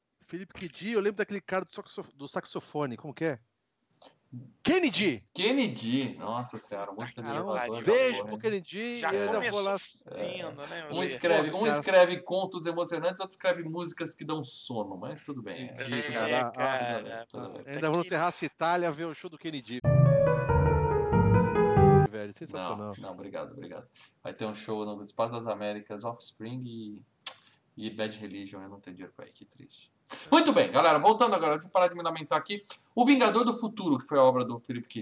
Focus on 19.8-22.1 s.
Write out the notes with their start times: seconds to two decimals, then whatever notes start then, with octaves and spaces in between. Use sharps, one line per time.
19.84 F#1 F2 C3 D#3 D5
20.06 C#5
20.27 B4
20.48 E1 D2 D3 A#4
20.66 A#4
20.70 A4
20.91 G#4
21.12 A1 G#2 F3 A3 A#4
21.34 B4
21.55 G#4
21.76 F#2 D3 G3 G4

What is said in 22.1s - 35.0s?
velho. Sensacional. Não, não, obrigado, obrigado. Vai ter um show no Espaço das Américas, Offspring e, e Bad Religion. Eu não tenho dinheiro pra ir, que triste. Muito bem, galera, voltando agora, deixa eu parar de me lamentar aqui. O Vingador do Futuro, que foi a obra do Philip K.